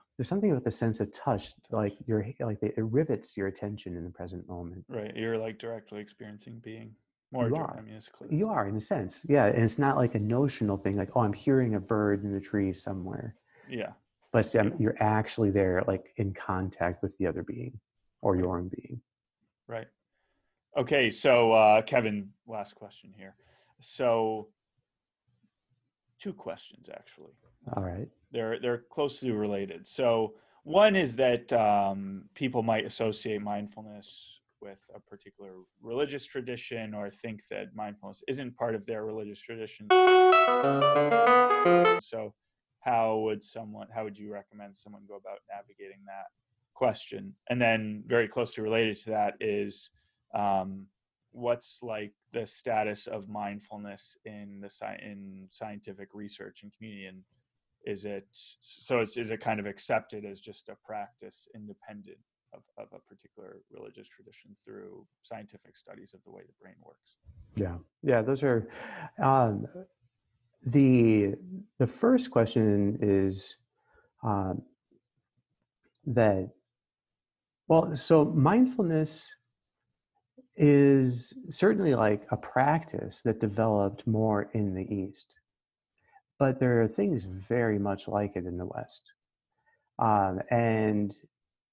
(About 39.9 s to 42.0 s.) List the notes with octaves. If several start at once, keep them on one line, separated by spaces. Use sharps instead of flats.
F#4
F#4
E5
B3
C#3
D5
D3
A#3
B3
G#4
F3
A4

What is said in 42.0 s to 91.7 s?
So how would someone how would you recommend someone go about navigating that question? And then very closely related to that is um, what's like the status of mindfulness in the sci- in scientific research and community and is it so it's, is it kind of accepted as just a practice independent of, of a particular religious tradition through scientific studies of the way the brain works? Yeah. Yeah those are um, the the first question is um, that well so mindfulness is certainly like a practice that developed more in the east but there are things very much like it in the West. Um, and